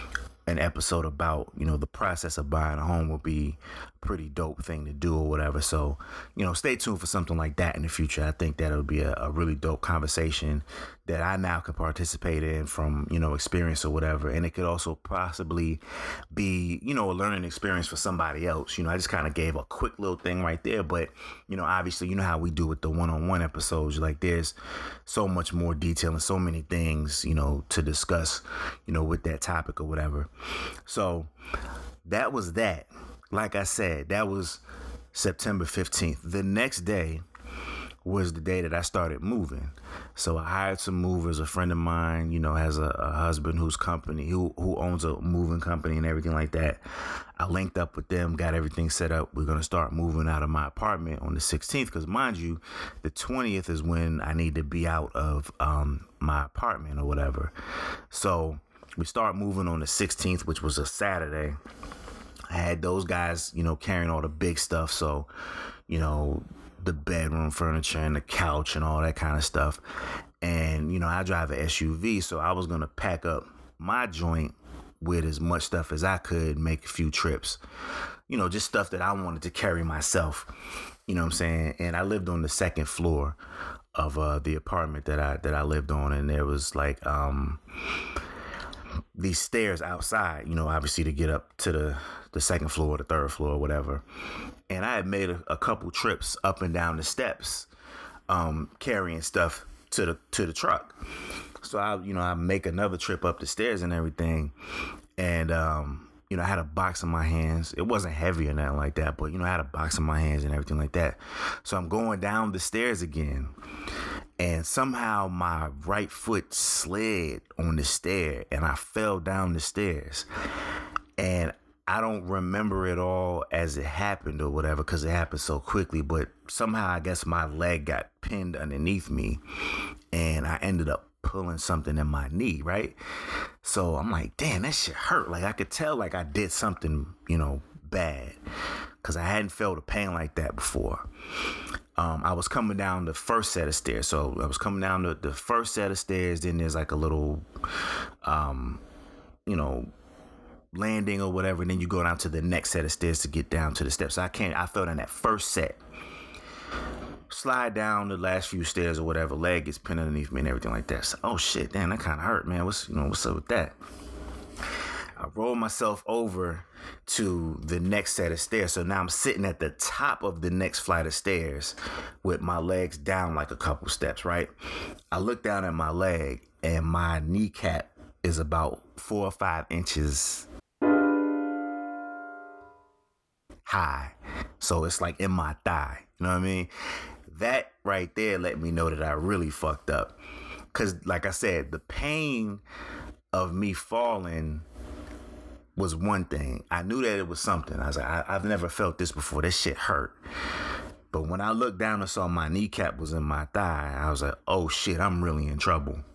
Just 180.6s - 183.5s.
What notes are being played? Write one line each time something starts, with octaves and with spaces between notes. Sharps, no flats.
D4 F4 G4 G#4 B4 D#5